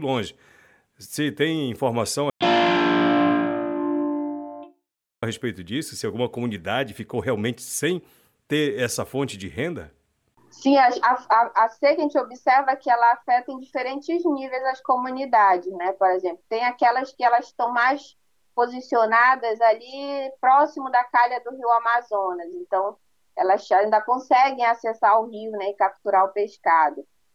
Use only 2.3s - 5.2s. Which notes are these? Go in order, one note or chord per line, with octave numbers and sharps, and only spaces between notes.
D4 F4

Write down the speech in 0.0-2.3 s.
longe. Você tem informação